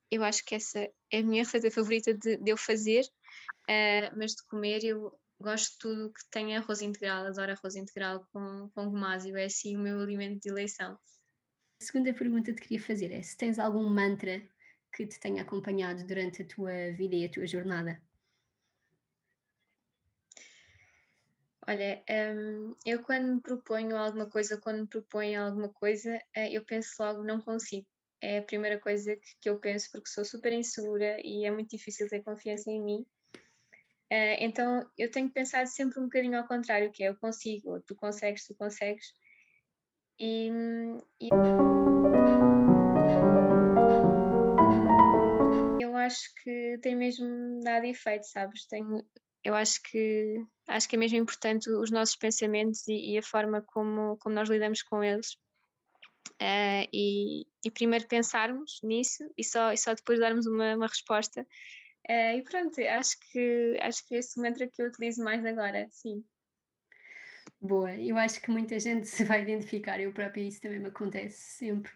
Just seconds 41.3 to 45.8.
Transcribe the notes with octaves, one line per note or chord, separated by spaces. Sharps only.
G3 D5
C#4
C#4
D5
B3 D#5
B2
F#3
D3 D#5
C#5
G3
D5
G3
A#3 F5
F#3
A#3
A2 B5
A2 A#5
B5
A3
C#4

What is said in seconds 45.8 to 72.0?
eu acho que tem mesmo dado efeito, sabes? Tenho, eu acho que acho que é mesmo importante os nossos pensamentos e, e a forma como, como nós lidamos com eles. Uh, e, e, primeiro pensarmos nisso e só, e só depois darmos uma, uma resposta. Uh, e pronto, acho que acho que esse mantra que eu utilizo mais agora, sim. Boa, eu acho que muita gente se vai identificar, eu própria isso também me acontece sempre,